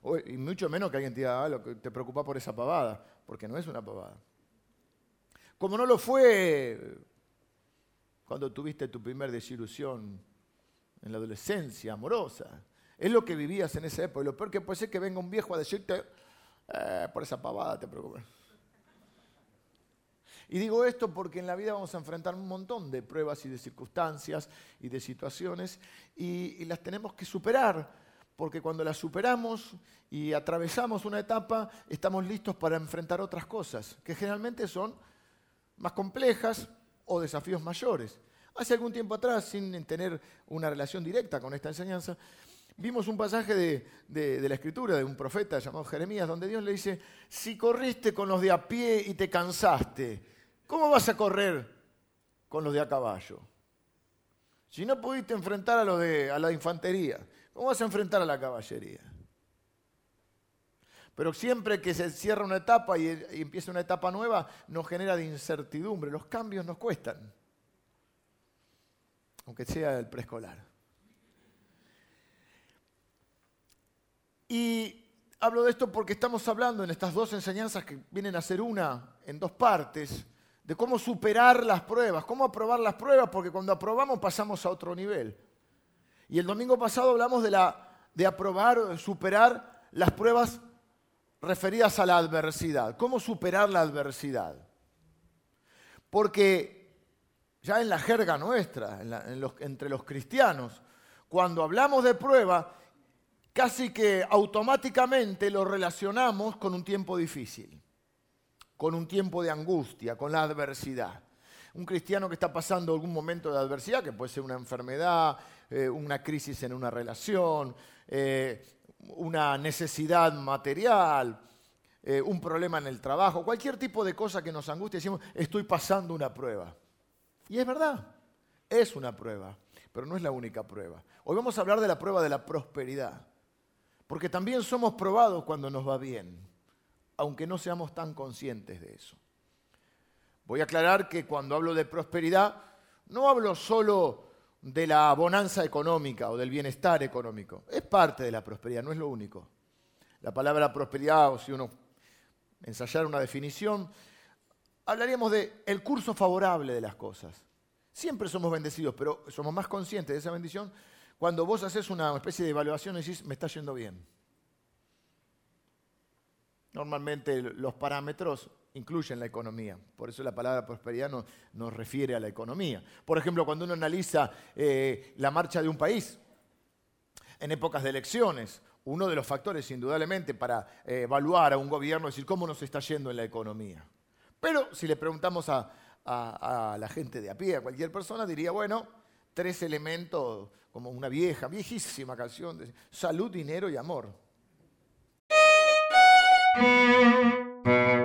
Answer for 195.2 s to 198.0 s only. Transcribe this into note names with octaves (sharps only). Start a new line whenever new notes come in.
D#5
F#5
B3
B2